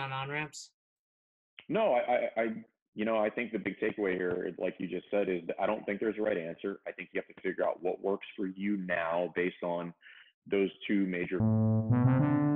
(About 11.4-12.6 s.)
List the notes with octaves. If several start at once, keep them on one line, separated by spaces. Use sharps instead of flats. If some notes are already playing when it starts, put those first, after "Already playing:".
Already playing: A2
B2
C3
D3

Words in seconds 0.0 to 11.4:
on on ramps? No, I, I, you know, I think the big takeaway here, like you just said, is I don't think there's a right answer. I think you have to figure out what works for you now based on those two major